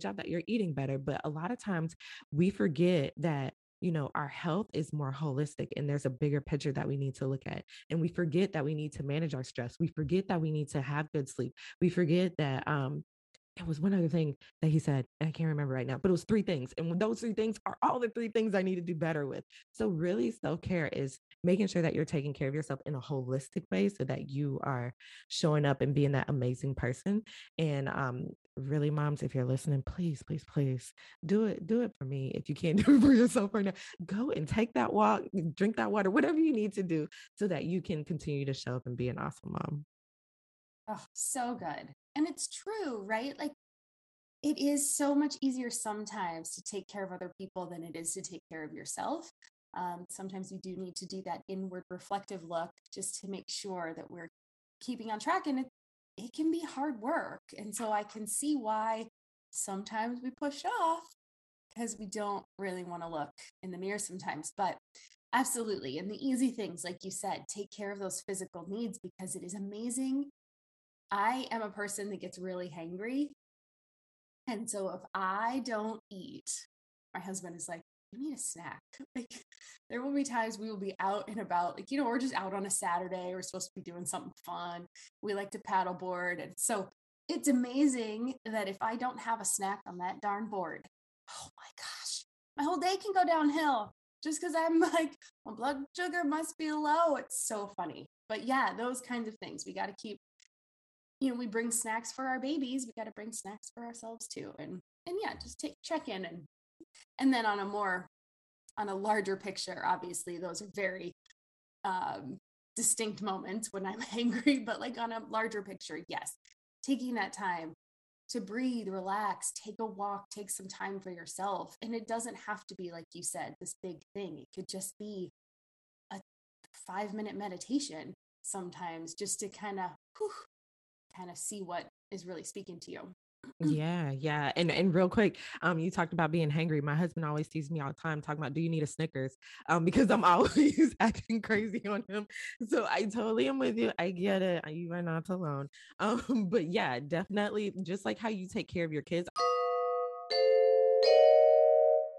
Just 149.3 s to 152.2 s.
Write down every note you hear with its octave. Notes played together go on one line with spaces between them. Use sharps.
B4 F5 C#6 D#6
A4 C5 F5
A#4 C#5 D#5 F#5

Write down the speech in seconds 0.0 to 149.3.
job that you're eating better. But a lot of times we forget that you know, our health is more holistic and there's a bigger picture that we need to look at. And we forget that we need to manage our stress. We forget that we need to have good sleep. We forget that um it was one other thing that he said, I can't remember right now, but it was three things. And those three things are all the three things I need to do better with. So, really, self care is making sure that you're taking care of yourself in a holistic way so that you are showing up and being that amazing person. And um, really, moms, if you're listening, please, please, please do it. Do it for me. If you can't do it for yourself right now, go and take that walk, drink that water, whatever you need to do so that you can continue to show up and be an awesome mom. Oh, so good. And it's true, right? Like it is so much easier sometimes to take care of other people than it is to take care of yourself. Um, sometimes we do need to do that inward reflective look just to make sure that we're keeping on track. And it, it can be hard work. And so I can see why sometimes we push off because we don't really want to look in the mirror sometimes. But absolutely. And the easy things, like you said, take care of those physical needs because it is amazing I am a person that gets really hangry. And so if I don't eat, my husband is like, you need a snack. Like there will be times we will be out and about, like, you know, we're just out on a Saturday. We're supposed to be doing something fun. We like to paddleboard. And so it's amazing that if I don't have a snack on that darn board, oh my gosh, my whole day can go downhill just because I'm like, my blood sugar must be low. It's so funny. But yeah, those kinds of things. We got to keep you know, we bring snacks for our babies, we got to bring snacks for ourselves too. And and yeah, just take check in and and then on a more on a larger picture, obviously those are very um distinct moments when I'm angry, but like on a larger picture, yes, taking that time to breathe, relax, take a walk, take some time for yourself. And it doesn't have to be, like you said, this big thing. It could just be a five minute meditation sometimes just to kind of kind of see what is really speaking to you. yeah, yeah. And and real quick, um, you talked about being hangry. My husband always teases me all the time, talking about do you need a Snickers? Um, because I'm always acting crazy on him. So I totally am with you. I get it. You are not alone. Um, but yeah, definitely just like how you take care of your kids.